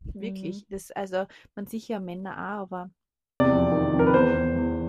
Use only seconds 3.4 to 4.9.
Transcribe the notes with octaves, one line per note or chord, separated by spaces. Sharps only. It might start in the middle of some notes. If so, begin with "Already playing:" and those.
Already playing: E2 C3 D5
F2
D#3
F2
A#4
B4
E2 C5
E2
E2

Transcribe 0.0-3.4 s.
Wirklich. Das, also, man sicher Männer auch, aber